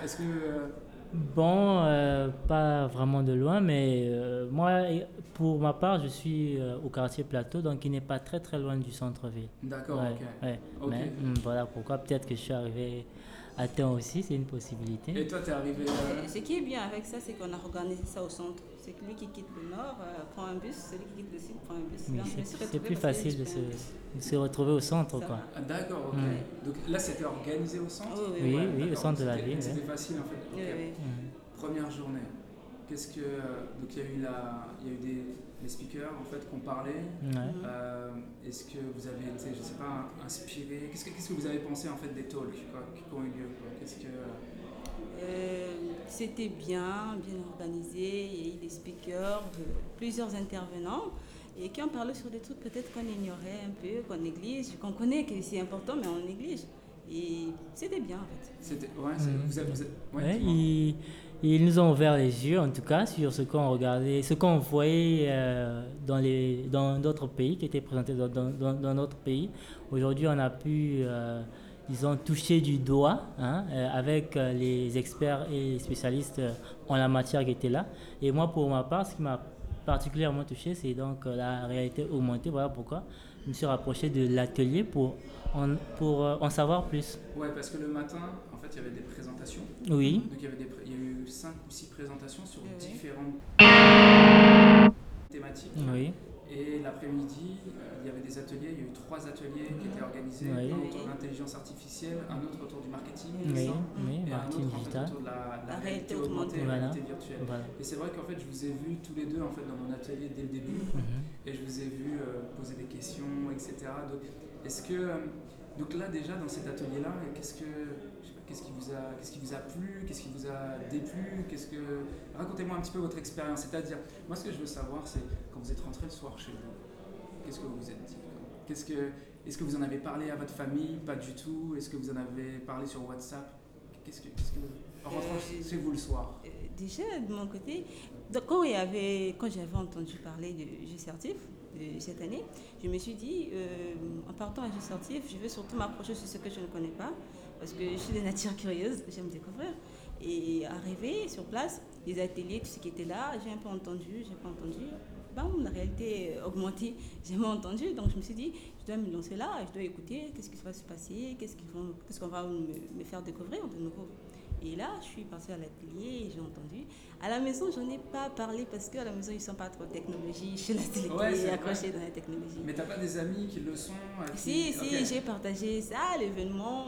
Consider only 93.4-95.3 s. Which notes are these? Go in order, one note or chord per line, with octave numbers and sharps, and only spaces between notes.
G#3 A#3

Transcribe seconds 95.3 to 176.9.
thématiques. Oui. Et l'après-midi, euh, il y avait des ateliers, il y a eu trois ateliers qui étaient organisés, un autour de l'intelligence artificielle, un autre autour du marketing, oui, et un autre en autour de la, réalité augmentée et la réalité virtuelle. Et c'est vrai qu'en fait, je vous ai vu tous les deux en fait, dans mon atelier dès le début, mhm. et je vous ai vu euh, poser des questions, etc. Donc, est-ce que donc là déjà dans cet atelier-là, qu'est-ce que qu'est-ce qui vous a qu'est-ce qui vous a plu, qu'est-ce qui vous a déplu, qu'est-ce que racontez-moi un petit peu votre expérience. C'est-à-dire, moi ce que je veux savoir, c'est quand vous êtes rentré le soir chez vous, qu'est-ce que vous vous êtes dit? Qu'est-ce que est-ce que vous en avez parlé à votre famille? Pas du tout. Est-ce que vous en avez parlé sur WhatsApp? Qu'est-ce que, qu'est-ce que en rentrant euh, chez vous le soir? euh, Déjà de mon côté, quand il y avait quand j'avais entendu parler cette année, je me suis dit, euh, en partant à G-Sortif, je vais surtout m'approcher sur ce que je ne connais pas, parce que je suis de nature curieuse, j'aime découvrir. Et arrivé sur place, les ateliers, tout ce qui était là, j'ai un peu entendu, j'ai pas entendu. Bam, la réalité augmentée, j'ai pas entendu. Donc je me suis dit, je dois me lancer là, je dois écouter, qu'est-ce qui va se passer, qu'est-ce qu'on va me faire découvrir de nouveau. Et là, je suis partie à l'atelier et j'ai entendu. À la maison, je n'en ai pas parlé parce qu'à la maison, ils ne sont pas trop technologie. Je suis la télé ouais, accrochée dans la technologie. Mais tu n'as pas des amis qui le sont Si, si, j'ai partagé ça, l'événement.